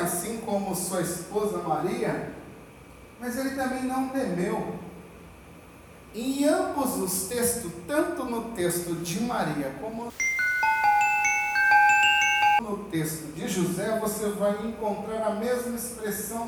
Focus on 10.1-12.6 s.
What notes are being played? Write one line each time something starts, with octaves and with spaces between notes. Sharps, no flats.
C7
F#6
A5
G#5
E7
C#7
G6
G#5
E7
F7
C#7
G#5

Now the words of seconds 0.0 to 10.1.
assim como sua esposa Maria, mas ele também não temeu. Em ambos os textos, tanto no texto de Maria como